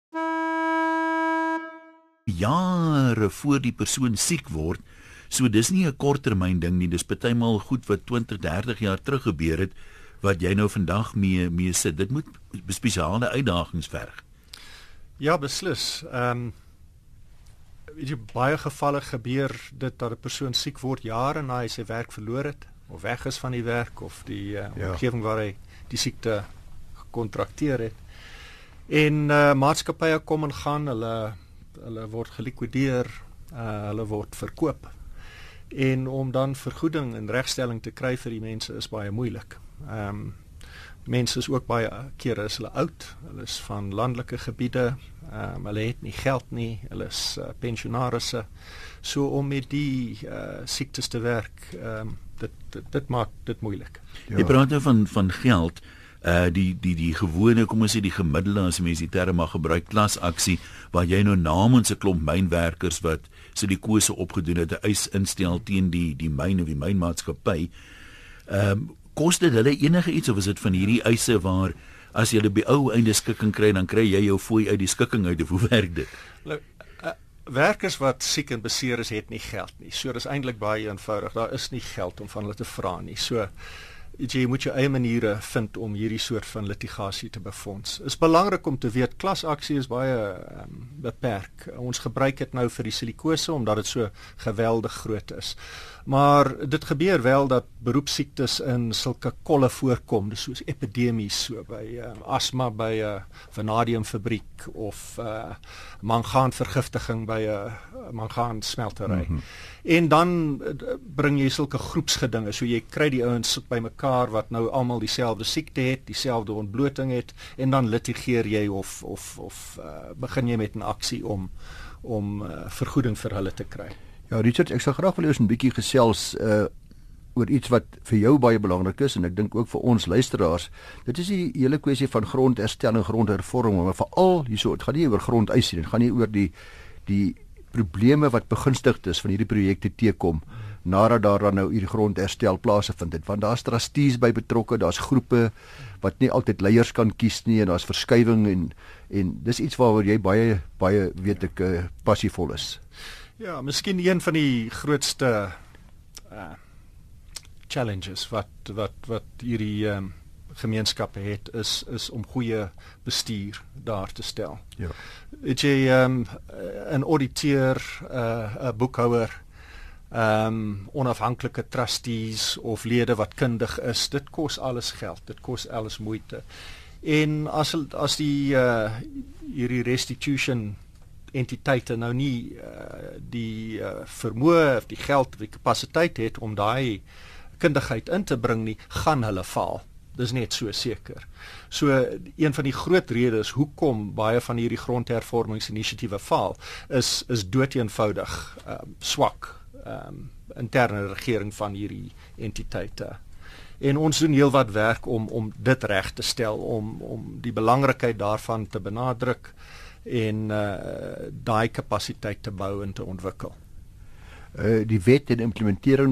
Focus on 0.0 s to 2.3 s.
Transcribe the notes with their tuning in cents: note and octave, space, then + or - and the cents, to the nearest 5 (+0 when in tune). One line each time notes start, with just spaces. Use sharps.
E4 -30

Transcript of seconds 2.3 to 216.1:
jare voor die persoon siek word. So dis nie 'n korttermyn ding nie, dis partymal goed wat 20, 30 jaar terug gebeur het wat jy nou vandag mee mee sit. Dit moet spesiale uitdagings verg. Ja, beslis. Ehm um, jy baie gevalle gebeur dit dat 'n persoon siek word jare na hy sy werk verloor het of weg is van die werk of die uh, ja. omgewing waar hy die siekte gekontrakteer het. En uh, maatskappye kom en gaan, hulle hulle word gelikwideer, uh, hulle word verkoop. En om dan vergoeding en regstelling te kry vir die mense is baie moeilik. Ehm um, mense is ook baie kere is hulle oud, hulle is van landelike gebiede, ehm um, hulle het nie geld nie, hulle is uh, pensionaarsse. So om met die uh, siektes te werk, ehm um, dit, dit dit maak dit moeilik. Ja. Jy praat nou van van geld uh die die die gewone kom ons sê die gemiddelde as mense die term mag gebruik klasaksie waar jy nou namens 'n klomp mynwerkers wat silikose opgedoen het 'n eis instel teen die die myn of die mynmaatskappy. Ehm um, kos dit hulle enige iets of is dit van hierdie eise waar as jy by ou einde skikking kry dan kry jy jou fooi uit die skikking uit of hoe werk dit? Werkers wat siek en beseer is het nie geld nie. So dis eintlik baie eenvoudig. Daar is nie geld om van hulle te vra nie. So jy moet jou eie maniere vind om hierdie soort van litigasie te befonds. Is belangrik om te weet klasaksie is baie um, beperk. Ons gebruik dit nou vir die silikose omdat dit so geweldig groot is. Maar dit gebeur wel dat beroepsiektes in sulke kolle voorkom, dis soos epidemies so by um, asma by 'n uh, vanadiumfabriek of uh, mangaanvergiftiging by 'n uh, mangaan smeltery. Mm -hmm. En dan uh, bring jy sulke groepsgedinge, so jy kry die ouens bymekaar wat nou almal dieselfde siekte het, dieselfde ontbloting het en dan litigeer jy of of of uh, begin jy met 'n aksie om om uh, vergoeding vir hulle te kry. Ja, Richard, ek sal graag wil hê ons 'n bietjie gesels uh oor iets wat vir jou baie belangrik is en ek dink ook vir ons luisteraars. Dit is die hele kwessie van grondherstelling, grondhervorming, maar veral hierso, dit gaan nie oor grondeise nie, dit gaan nie oor die die probleme wat begunstig is van hierdie projekte teekom nadat daar dan nou hierdie grondherstel plaasgevind het want daar's trustees by betrokke daar's groepe wat nie altyd leiers kan kies nie en daar's verskywing en en dis iets waaroor jy baie baie weet ek uh, passievol is Ja, miskien een van die grootste uh challenges wat wat wat hierdie um, gemeenskappe het is is om goeie bestuur daar te stel. Ja. Dit jy ehm um, 'n auditeur, 'n uh, boekhouer, ehm um, onafhanklike trustees of lede wat kundig is, dit kos alles geld. Dit kos alles moeite. En as as die uh hierdie restitution entiteite nou nie uh, die uh, vermoë of die geld of die kapasiteit het om daai kundigheid in te bring nie, gaan hulle faal. Dis net so seker. So een van die groot redes hoekom baie van hierdie grondhervormingsinisiatiewe faal is is doeteenvoudig um, swak um, interne regering van hierdie entiteite. En ons doen heelwat werk om om dit reg te stel om om die belangrikheid daarvan te benadruk en uh daai kapasiteit te bou en te ontwikkel. Uh die wet en implementering